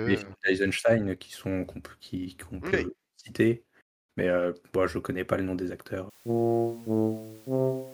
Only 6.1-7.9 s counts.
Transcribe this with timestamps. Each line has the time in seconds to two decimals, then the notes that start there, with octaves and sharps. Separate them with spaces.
6.26 A#2
6.87 A2
7.47 C3